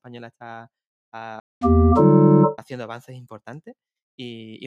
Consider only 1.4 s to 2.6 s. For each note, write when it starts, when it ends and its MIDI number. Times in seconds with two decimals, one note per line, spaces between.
1.64 1.91 40
1.64 1.91 58
1.64 1.91 67
1.97 2.43 50
1.97 2.43 54
1.97 2.43 55
1.97 2.43 63
1.97 2.43 65
1.97 2.43 69